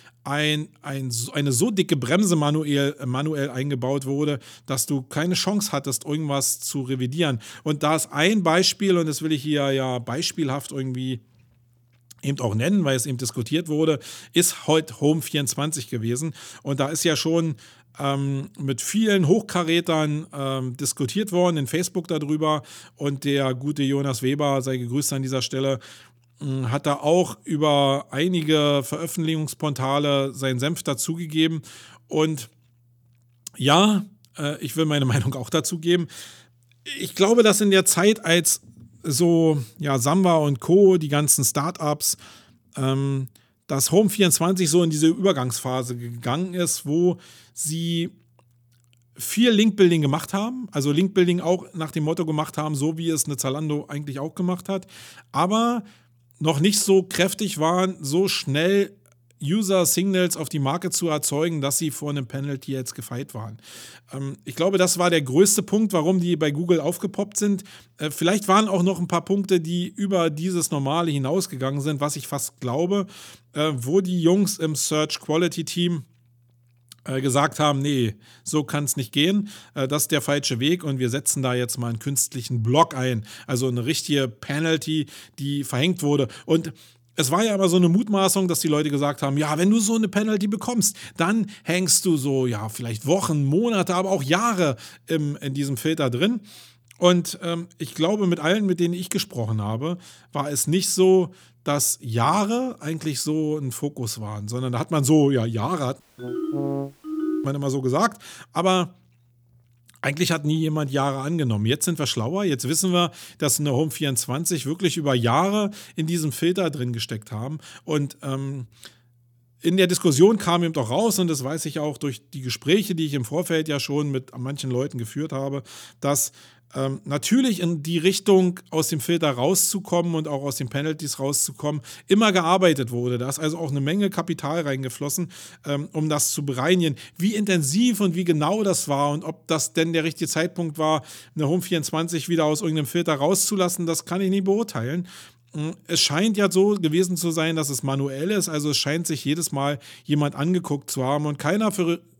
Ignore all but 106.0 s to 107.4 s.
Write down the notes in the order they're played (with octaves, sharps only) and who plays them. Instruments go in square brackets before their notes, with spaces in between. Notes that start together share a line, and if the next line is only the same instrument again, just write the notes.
[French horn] B2 [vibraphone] F#4
[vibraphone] E4
D#4
E4
[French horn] C#3
[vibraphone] D#4
E4
D#4 F#4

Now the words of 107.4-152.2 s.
man immer so gesagt, aber eigentlich hat nie jemand Jahre angenommen. Jetzt sind wir schlauer. Jetzt wissen wir, dass eine Home 24 wirklich über Jahre in diesem Filter drin gesteckt haben. Und ähm, in der Diskussion kam eben doch raus, und das weiß ich auch durch die Gespräche, die ich im Vorfeld ja schon mit manchen Leuten geführt habe, dass ähm, natürlich in die Richtung aus dem Filter rauszukommen und auch aus den Penalties rauszukommen, immer gearbeitet wurde. Da ist also auch eine Menge Kapital reingeflossen, ähm, um das zu bereinigen. Wie intensiv und wie genau das war und ob das denn der richtige Zeitpunkt war, eine Home 24 wieder aus irgendeinem Filter rauszulassen, das kann ich nie beurteilen. Hm, es scheint ja so gewesen zu sein, dass es manuell ist. Also es scheint sich jedes Mal jemand angeguckt zu haben und keiner für